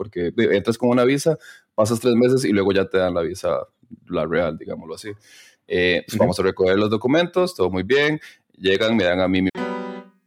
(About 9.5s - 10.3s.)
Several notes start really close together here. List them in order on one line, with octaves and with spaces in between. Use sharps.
F#3 B3 G3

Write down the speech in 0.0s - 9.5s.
porque entras con una visa, pasas tres meses y luego ya te dan la visa, la real, digámoslo así. Eh, pues vamos a recoger los documentos, todo muy bien. Llegan, me dan a mí mi